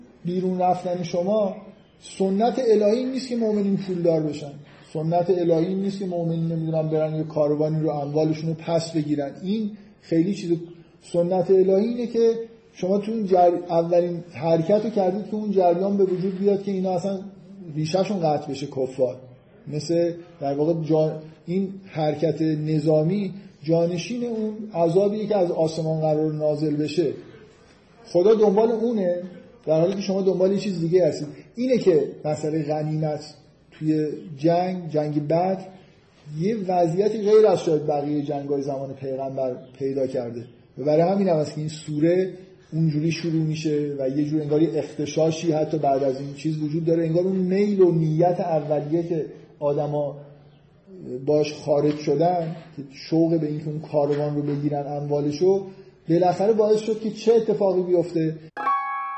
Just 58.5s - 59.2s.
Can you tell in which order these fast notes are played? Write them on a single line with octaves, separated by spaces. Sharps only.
G#5 E6 G5 C#6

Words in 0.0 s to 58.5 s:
بیرون رفتن شما سنت الهی نیست که مؤمنین پولدار بشن. سنت الهی نیست که مؤمنین نمی‌دونم برن یه کاروانی رو اموالشون رو پس بگیرن. این خیلی چیز سنت الهی اینه که شما تو اولین حرکت رو کردید که اون جریان به وجود بیاد که اینا اصلا ریشهشون قطع بشه کفار. مثل در واقع این حرکت نظامی جانشین اون عذابی که از آسمان قرار نازل بشه. خدا دنبال اونه در حالی که شما دنبال یه چیز دیگه هستید. اینه که مسئله غنیمت توی جنگ جنگ بعد یه وضعیتی غیر از شاید بقیه جنگ زمان پیغمبر پیدا کرده. و برای همین هم که این سوره اونجوری شروع میشه و یه جور انگار اختشاشی حتی بعد از این چیز وجود داره انگار اون میل و نیت اولیه که آدما باش خارج شدن که شوق به اینکه اون کاروان رو بگیرن اموالشو بالاخره باعث شد که چه اتفاقی بیفته.